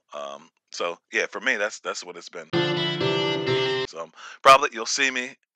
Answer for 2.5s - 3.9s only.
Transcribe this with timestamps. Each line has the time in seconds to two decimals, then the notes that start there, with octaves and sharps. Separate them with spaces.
2.53 D3 F3 D4
2.77 E4
3.00 C3 E3 D4
3.47 C3 C4
3.57 D4
3.66 C4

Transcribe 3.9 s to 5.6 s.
So um, probably you'll see me